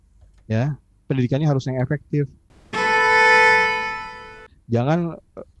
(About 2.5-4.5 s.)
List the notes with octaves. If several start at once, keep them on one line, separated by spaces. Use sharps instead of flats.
A4 B4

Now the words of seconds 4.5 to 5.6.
Jangan uh,